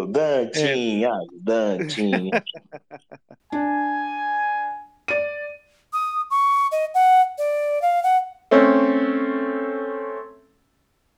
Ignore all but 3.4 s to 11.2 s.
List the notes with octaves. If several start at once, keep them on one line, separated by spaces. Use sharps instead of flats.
D4 G#5
D5 D#7
D#6
C#6
D#5
F#5
D5
F5
F#5
A3 C4 C#4